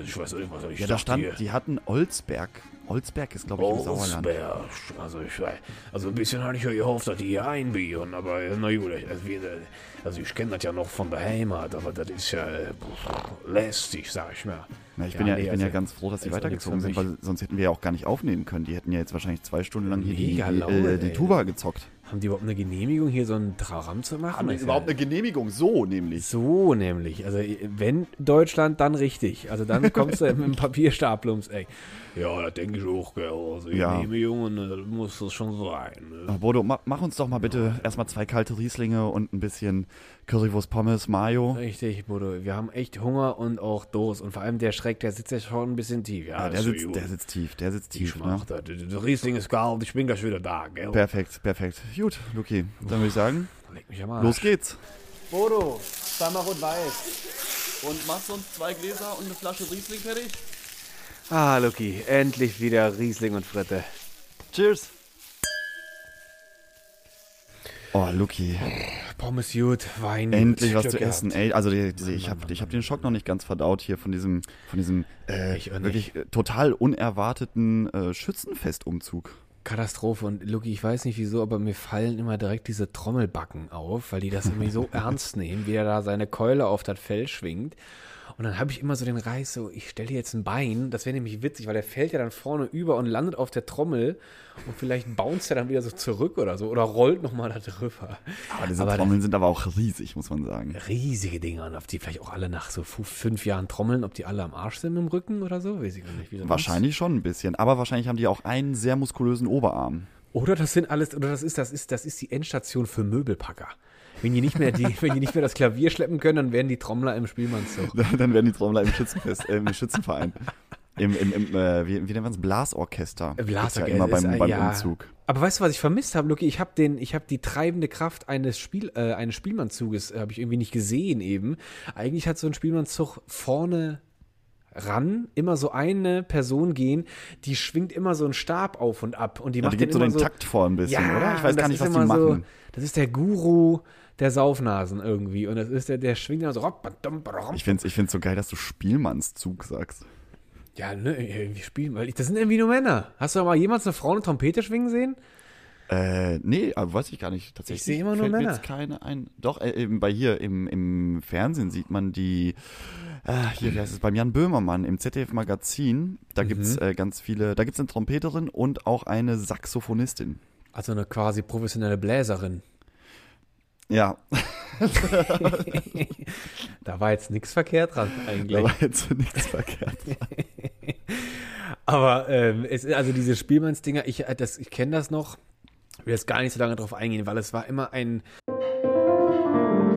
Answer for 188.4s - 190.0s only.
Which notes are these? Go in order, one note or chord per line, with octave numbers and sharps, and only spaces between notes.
C4
C4
E4
F4
F4
E4
D4
A#3
A3
G3
A3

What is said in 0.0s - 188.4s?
Ich weiß nicht, was ich Ja, da stand, hier. die hatten Olsberg. Olsberg ist, glaube ich, im Sauerland. Olsberg. Also, ich also ein bisschen hatte ich ja gehofft, dass die hier einbieren, aber äh, na gut, also, wir, äh, also ich kenne das ja noch von der Heimat, aber das ist ja äh, lästig, sag ich mal. Na, ich bin ja, nee, ich bin ja also, ganz froh, dass sie weitergezogen sind, weil sonst hätten wir ja auch gar nicht aufnehmen können. Die hätten ja jetzt wahrscheinlich zwei Stunden lang hier die, äh, die. Tuba gezockt. Haben die überhaupt eine Genehmigung, hier so einen Traram zu machen? Haben die Ist überhaupt ja, eine Genehmigung? So nämlich. so nämlich. Also wenn Deutschland, dann richtig. Also dann kommst du mit dem Papierstapel ums Eck. Ja, das denke ich auch, gell. Also Ja. Genehmigungen, äh, muss das schon sein. Ne? Bodo, ma, mach uns doch mal bitte erstmal zwei kalte Rieslinge und ein bisschen Currywurst Pommes, Mayo. Richtig, Bodo. Wir haben echt Hunger und auch Durst. Und vor allem der Schreck, der sitzt ja schon ein bisschen tief. Ja, Ja, der, sitzt, gut. der sitzt tief, der sitzt Ich tief. Ne? mach das. Der Riesling ist kalt, ich bin gleich wieder da, gell? Perfekt, perfekt. Gut, Luki, dann würde ich sagen, Leg mich am Arsch. los geht's. Bodo, zweimal rot-weiß. Und machst uns zwei Gläser und eine Flasche Riesling fertig? Ah, Lucky, endlich wieder Riesling und Fritte. Cheers. Oh, Luki, Pommes gut, Wein endlich was zu gehabt. essen. Ey, also die, die, ich habe ich hab den Schock noch nicht ganz verdaut hier von diesem, von diesem äh, wirklich äh, total unerwarteten äh, Schützenfestumzug. Katastrophe. Und Lucky, ich weiß nicht wieso, aber mir fallen immer direkt diese Trommelbacken auf, weil die das irgendwie so ernst nehmen, wie er da seine Keule auf das Fell schwingt. Und dann habe ich immer so den Reiß, so, ich stelle jetzt ein Bein, das wäre nämlich witzig, weil der fällt ja dann vorne über und landet auf der Trommel und vielleicht bounced er dann wieder so zurück oder so oder rollt nochmal da drüber. Aber diese Aber Trommeln sind aber auch riesig, muss man sagen. riesige Dinger, auf die vielleicht auch alle nach so fünf Jahren trommeln, ob die alle am Arsch sind im Rücken oder so, weiß ich gar nicht. Wie das Wahrscheinlich schon ein bisschen, aber wahrscheinlich haben die auch einen sehr muskulösen Oberarm. Oder das sind alles, oder das ist, das ist, das ist die Endstation für Möbelpacker. Wenn die nicht mehr die, wenn die nicht mehr das Klavier schleppen können, dann werden die Trommler im Spielmannszug. Dann werden die Trommler im Schützenfest, äh, im Schützenverein. Im, im, im äh, wie, wie nennt man es? Blasorchester. Blaser, ja immer ist, beim, äh, beim ja. Umzug. Aber weißt du, was ich vermisst habe, Lucky? Ich habe den, ich habe die treibende Kraft eines Spiel, äh, eines Spielmannzuges, äh, habe ich irgendwie nicht gesehen eben. Eigentlich hat so ein Spielmannzug vorne ran immer so eine Person gehen, die schwingt immer so einen Stab auf und ab und die Ja, macht die gibt den so den Takt vor ein bisschen, ja, oder? Ich weiß gar nicht, was die machen. So, das ist der Guru der Saufnasen irgendwie und das ist der, der schwingt immer so. Ich find's, ich find's so geil, dass du Spielmannszug sagst. Ja, ne, irgendwie spielen, weil ich, das sind irgendwie nur Männer. Hast du mal jemals eine Frau eine Trompete schwingen sehen? Äh, nee, aber weiß ich gar nicht. Tatsächlich Ich sehe immer nur Männer. jetzt keine ein. Doch, äh, eben bei hier im, im Fernsehen sieht man die, äh, hier, wie heißt es, beim Jan Böhmermann im ZDF-Magazin. Da gibt's Mhm. äh, ganz viele, da gibt's eine Trompeterin und auch eine Saxophonistin. Also eine quasi professionelle Bläserin. Ja, Da war jetzt nichts verkehrt dran da eigentlich. war jetzt nichts verkehrt. Aber ähm, es, also diese Spielmannsdinger, ich, äh, das, ich kenne das noch. Ich will jetzt gar nicht so lange drauf eingehen, weil es war immer ein,